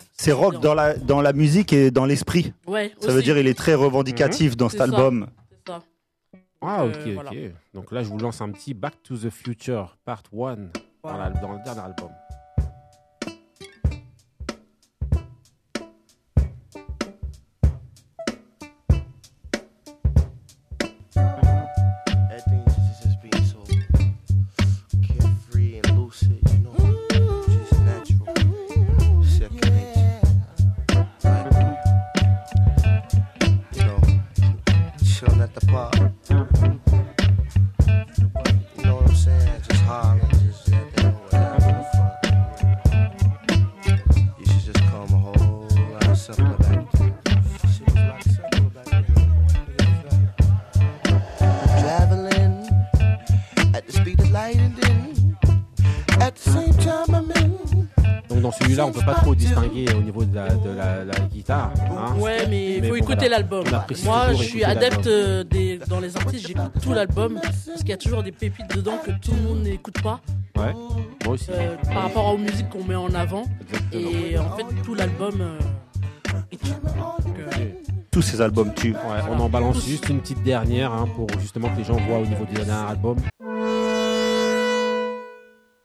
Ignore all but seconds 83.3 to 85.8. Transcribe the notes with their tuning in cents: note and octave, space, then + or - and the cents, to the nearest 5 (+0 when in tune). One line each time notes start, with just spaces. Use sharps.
A3 +0 B4 +0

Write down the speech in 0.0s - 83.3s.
C'est rock dans la, dans la musique et dans l'esprit. Ouais, Ça veut dire il est très revendicatif dans C'est cet ça. album. C'est ça. Ah, ok, Euh, ok. voilà. Donc là, je vous lance un petit Back to the Future, part 1, dans, Voilà. dans le dernier album. Écouter l'album. Moi, je suis adepte euh, des, dans les artistes, j'écoute tout l'album parce qu'il y a toujours des pépites dedans que tout le monde n'écoute pas Ouais, moi aussi. euh, par rapport aux musiques qu'on met en avant. Exactement. Et en fait, tout l'album. euh, est tout. Donc, euh, Tous ces albums tuent. Ouais, on en balance juste une petite dernière hein, pour justement que les gens voient au niveau du dernier album.